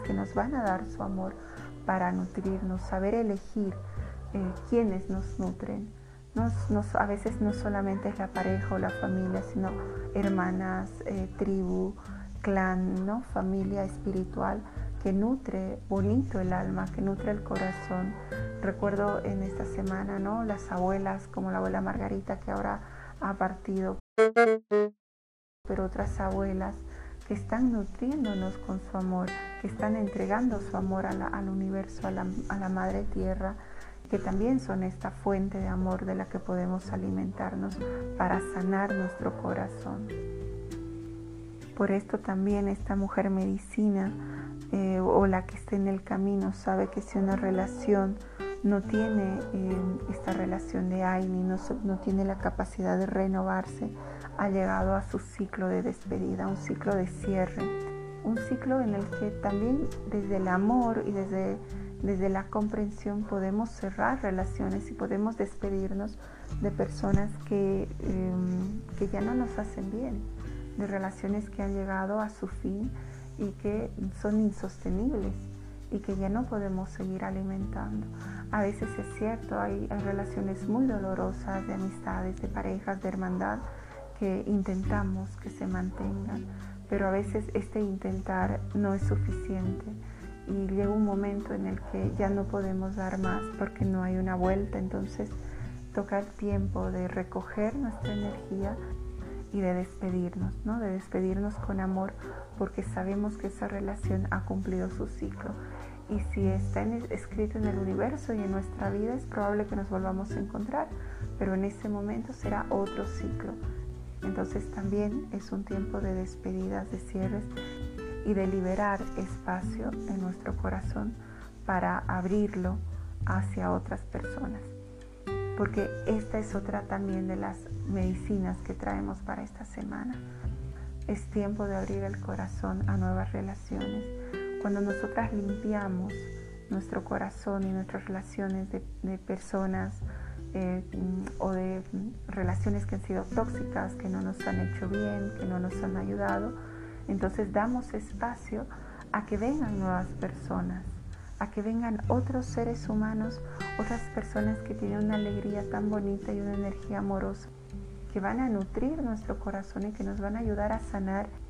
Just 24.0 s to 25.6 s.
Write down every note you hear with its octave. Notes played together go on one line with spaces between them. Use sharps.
A3
A#3
A3
G#3